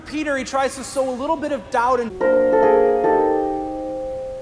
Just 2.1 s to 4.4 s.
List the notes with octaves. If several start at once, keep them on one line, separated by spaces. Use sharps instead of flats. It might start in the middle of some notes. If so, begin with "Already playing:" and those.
Already playing: F#3
A#3 D4 A#4 C5
A4
A#3 G#4 A#4
D#4 G4 A4